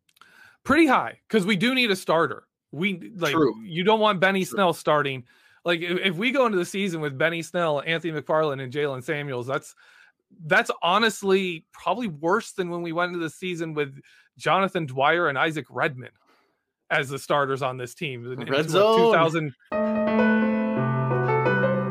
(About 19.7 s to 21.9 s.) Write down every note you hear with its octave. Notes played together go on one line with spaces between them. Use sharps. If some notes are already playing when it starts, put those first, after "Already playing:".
A3 D#5
D#5
A3
B4
C4
C3
F#4 B4
A4
G3 B4
C5